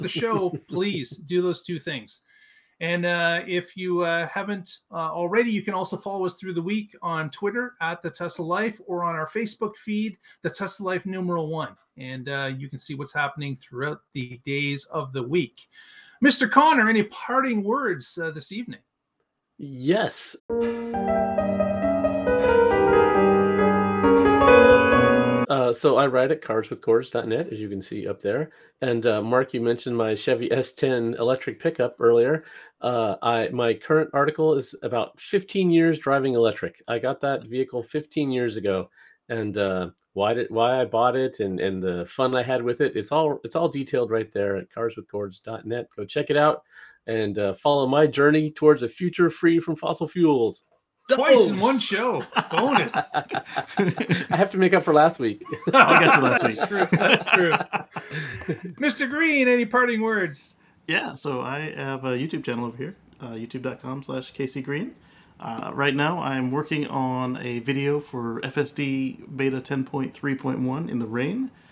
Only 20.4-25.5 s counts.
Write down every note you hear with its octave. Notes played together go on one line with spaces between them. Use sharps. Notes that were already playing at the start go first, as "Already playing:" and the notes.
A#3
G3 G5
E5
G5
G2 D#5
D#5
C#4 E5
D#5
G#3 B4
B4
A#4
D#3 G4
A#4
G#4
G2 G4
G2 G#4
C#4 A#4
G#4
C#5
A#3 B4
B4
B2 C#5